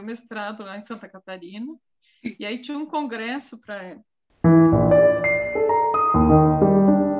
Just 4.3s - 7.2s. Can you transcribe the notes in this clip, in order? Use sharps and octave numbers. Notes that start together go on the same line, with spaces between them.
E3
A#1
D5
C7
A4
A#5
D#6
D#2
D#3
G3
D4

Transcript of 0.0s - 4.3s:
mestrado lá em Santa Catarina, e aí tinha um congresso para